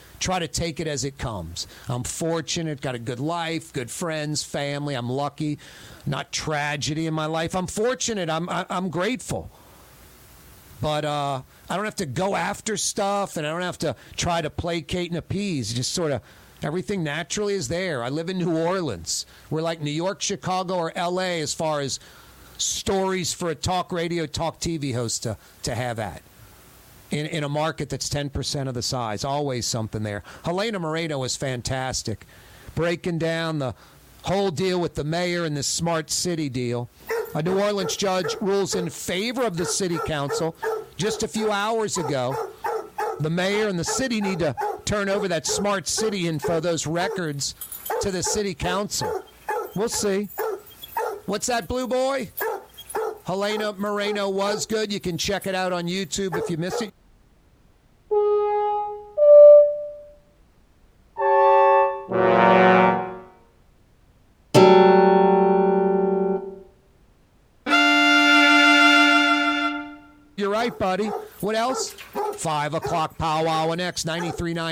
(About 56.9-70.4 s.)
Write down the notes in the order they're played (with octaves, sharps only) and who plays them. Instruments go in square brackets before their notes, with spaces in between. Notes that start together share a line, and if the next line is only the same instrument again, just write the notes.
[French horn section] G#4
D5
[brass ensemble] G4 C#5 A5
E2 A#2 F#3
[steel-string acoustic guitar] F#3 G3 A3
[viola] D4 F5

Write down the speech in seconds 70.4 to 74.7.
You're right, buddy. What else? Five o'clock powwow and X 93.9